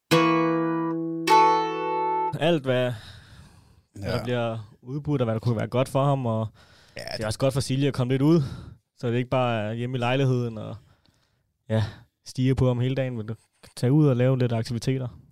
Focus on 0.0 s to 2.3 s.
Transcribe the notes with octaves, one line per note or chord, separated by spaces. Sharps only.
E3 A#3 B4 C#6
F#4 A4 B4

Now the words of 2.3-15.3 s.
Alt, hvad, hvad ja. der bliver udbudt, og hvad der kunne være godt for ham. Og ja det er også godt for Silje at komme lidt ud, så det ikke bare er hjemme i lejligheden og ja, stige på ham hele dagen, men tage ud og lave lidt aktiviteter.